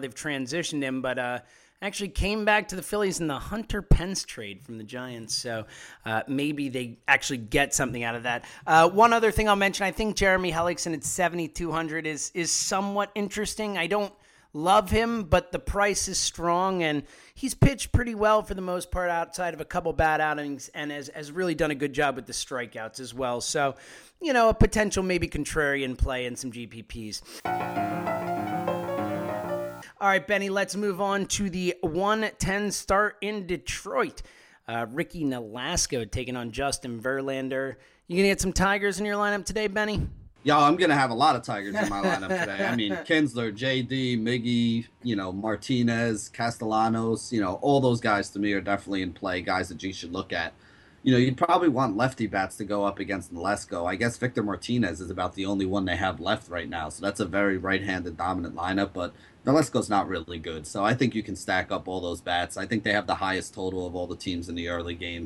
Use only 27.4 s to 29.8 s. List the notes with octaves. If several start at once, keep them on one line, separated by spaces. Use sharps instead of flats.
A#1 F#5
A#1
G#2 F5
F3
A#1 E5
A#1
F5
G#2
F#5
F3
A#1 C5
A#1 C#5
G#2
F3 D5
A#1 D#5
A#1 D5